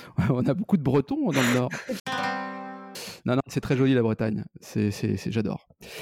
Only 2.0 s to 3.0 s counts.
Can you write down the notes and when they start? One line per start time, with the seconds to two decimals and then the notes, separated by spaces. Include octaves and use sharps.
2.06 C4
2.12 B3
2.18 G3
2.23 C4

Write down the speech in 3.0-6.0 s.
non, non, c'est très joli la Bretagne. C'est, j'adore.